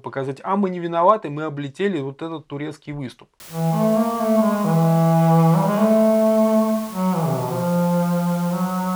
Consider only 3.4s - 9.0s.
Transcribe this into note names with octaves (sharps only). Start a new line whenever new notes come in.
E3
A3
A#3
A3
A3
G#3
E3
G3
G#3
A3
F#3
E3
C3
B2
F3
F#3